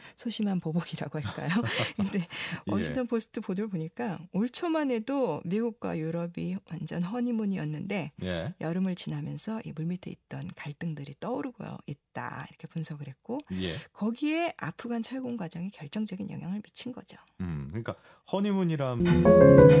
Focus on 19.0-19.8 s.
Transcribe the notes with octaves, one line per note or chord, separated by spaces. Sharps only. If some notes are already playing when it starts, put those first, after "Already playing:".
Already playing: F3
E2
G#3 C#5
C#3 C5
D#3 B4